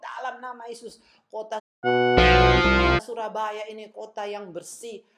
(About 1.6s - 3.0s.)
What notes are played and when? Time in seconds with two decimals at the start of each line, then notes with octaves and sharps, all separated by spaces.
1.85 B2 F#5
2.17 B1 F3
2.64 C2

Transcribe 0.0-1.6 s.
dalam nama Yesus kota